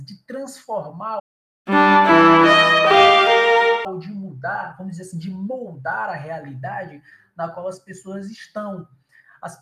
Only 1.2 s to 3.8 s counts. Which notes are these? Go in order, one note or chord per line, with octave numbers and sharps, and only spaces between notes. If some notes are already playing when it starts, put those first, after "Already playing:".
G3 D4
E3 E4
D#5
G4 F5
A#4